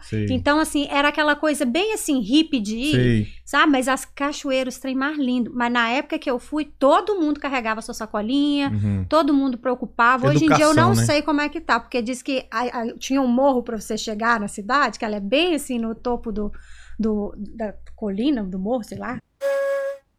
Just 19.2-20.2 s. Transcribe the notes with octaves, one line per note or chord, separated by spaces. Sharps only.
C#5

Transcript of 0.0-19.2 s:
sei. Então, assim, era aquela coisa bem assim, hippie de ir, sei. sabe? Mas as cachoeiras, trem mais lindo. Mas na época que eu fui, todo mundo carregava sua sacolinha. Uhum. Todo mundo preocupava. Hoje em dia eu Educação, não né? sei como é que tá, porque diz que a- a- tinha um morro para você chegar na cidade, que ela é bem assim no topo do, do- da colina, do morro, sei lá.